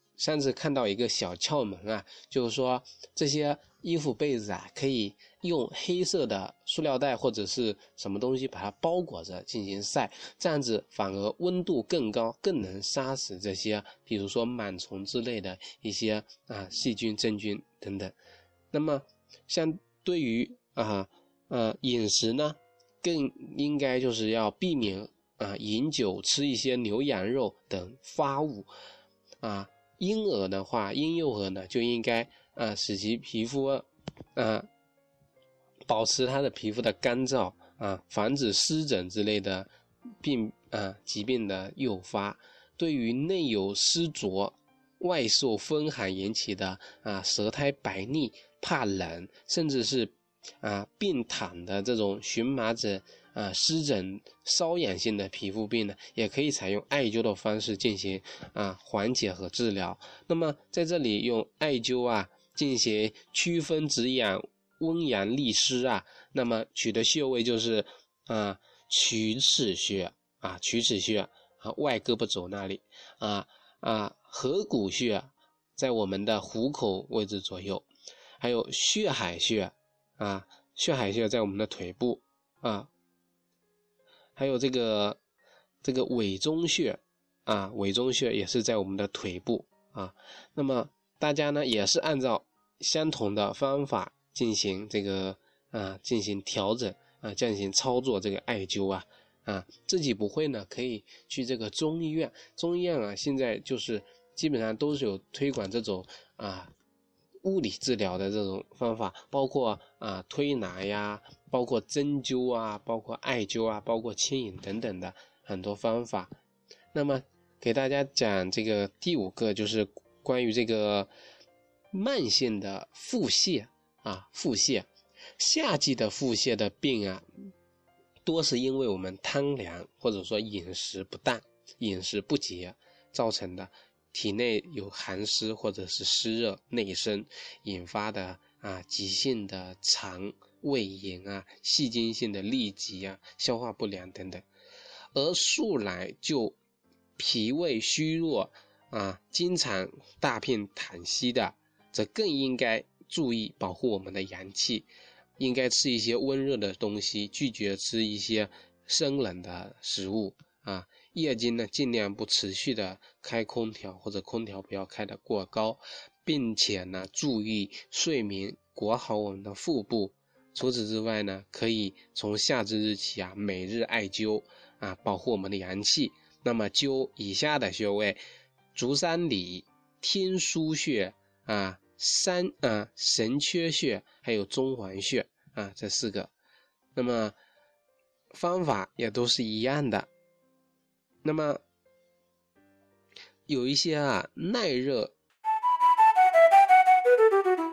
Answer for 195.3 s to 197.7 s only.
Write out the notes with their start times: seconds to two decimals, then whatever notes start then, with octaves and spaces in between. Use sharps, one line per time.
195.45 A5
195.63 B5
195.80 B5
195.98 A5
196.16 F#5
196.34 E5
196.51 G5
196.69 F#5
196.86 F#5
197.05 B4
197.18 A4
197.31 G4
197.44 F#4
197.57 E4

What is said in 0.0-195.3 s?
上次看到一个小窍门啊，就是说这些衣服被子啊，可以用黑色的塑料袋或者是什么东西把它包裹着进行晒，这样子反而温度更高，更能杀死这些，比如说螨虫之类的一些啊细菌、真菌等等。那么，像对于啊呃饮食呢，更应该就是要避免啊饮酒、吃一些牛羊肉等发物啊。婴儿的话，婴幼儿呢就应该啊使其皮肤啊保持他的皮肤的干燥啊，防止湿疹之类的病啊疾病的诱发。对于内有湿浊、外受风寒引起的啊舌苔白腻、怕冷，甚至是啊病躺的这种荨麻疹。啊，湿疹、瘙痒性的皮肤病呢，也可以采用艾灸的方式进行啊缓解和治疗。那么在这里用艾灸啊进行祛风止痒、温阳利湿啊，那么取的穴位就是啊曲尺穴啊曲尺穴啊外胳膊肘那里啊啊合谷穴在我们的虎口位置左右，还有血海穴啊血海穴在我们的腿部啊。还有这个这个委中穴啊，委中穴也是在我们的腿部啊。那么大家呢也是按照相同的方法进行这个啊进行调整啊进行操作这个艾灸啊啊自己不会呢可以去这个中医院，中医院啊现在就是基本上都是有推广这种啊。物理治疗的这种方法，包括啊推拿呀，包括针灸啊，包括艾灸啊，包括牵引等等的很多方法。那么给大家讲这个第五个，就是关于这个慢性的腹泻啊，腹泻。夏季的腹泻的病啊，多是因为我们贪凉或者说饮食不当、饮食不节造成的，体内有寒湿或者是湿热内生引发的啊急性的肠胃炎啊、细菌性的痢疾啊、消化不良等等。而素来就脾胃虚弱啊，经常大便溏稀的，则更应该注意保护我们的阳气。应该吃一些温热的东西，拒绝吃一些生冷的食物啊。夜间呢，尽量不持续的开空调，或者空调不要开的过高，并且呢，注意睡眠，裹好我们的腹部。除此之外呢，可以从夏至日起啊，每日艾灸啊，保护我们的阳气。那么灸以下的穴位：足三里、天枢穴啊。三啊，神阙穴还有中脘穴啊，这四个，那么方法也都是一样的。那么有一些啊耐热